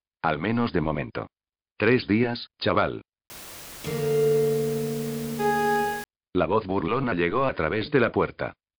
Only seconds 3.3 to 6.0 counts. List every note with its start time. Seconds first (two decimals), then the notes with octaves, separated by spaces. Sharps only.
3.84 D2 A#3
5.39 G#4